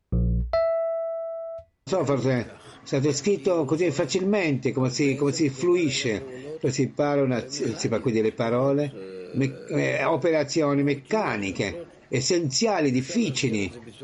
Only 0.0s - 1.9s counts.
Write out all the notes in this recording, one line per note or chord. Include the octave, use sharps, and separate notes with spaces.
A#1
E5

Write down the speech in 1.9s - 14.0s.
so, forse stato scritto così facilmente, come si, come si fluisce, si parla, si fa quindi le parole, me, eh, operazioni meccaniche, essenziali, difficili,